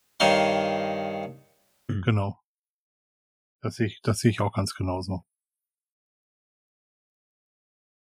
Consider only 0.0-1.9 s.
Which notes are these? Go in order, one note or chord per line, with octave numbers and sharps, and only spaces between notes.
G2 D#3 D#4 C#5 F5 C6